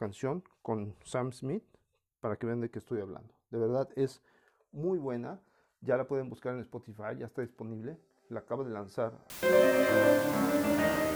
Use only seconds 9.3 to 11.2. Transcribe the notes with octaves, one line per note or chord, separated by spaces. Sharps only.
F#3 C5
C4 D5
D#5
C4 D5
C5
A2
C5
D4
D3
F#2
D4
D#2 D4
D#2 D#4
D#4